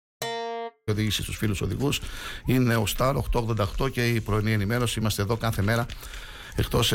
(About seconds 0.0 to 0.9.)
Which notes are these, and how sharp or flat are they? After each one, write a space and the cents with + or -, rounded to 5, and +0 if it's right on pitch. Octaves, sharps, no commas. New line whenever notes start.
A#3 -15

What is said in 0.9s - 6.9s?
οδήγηση στους φίλους οδηγούς. Είναι ο Σταρ 888 και η πρωινή ενημέρωση. Είμαστε εδώ κάθε μέρα εκτός